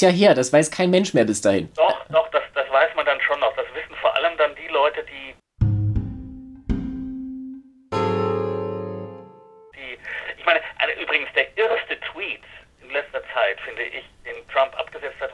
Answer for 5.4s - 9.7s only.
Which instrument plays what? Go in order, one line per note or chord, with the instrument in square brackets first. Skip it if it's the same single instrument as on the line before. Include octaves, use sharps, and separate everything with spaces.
[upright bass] G#2
C4
C4
[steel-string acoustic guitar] G#2 D#3 F#3 [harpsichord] C4 F4 G#4 [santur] A4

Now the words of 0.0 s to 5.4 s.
Jahr her, das weiß kein Mensch mehr bis dahin. Doch, doch, das, das weiß man dann schon noch. Das wissen vor allem dann die Leute, die,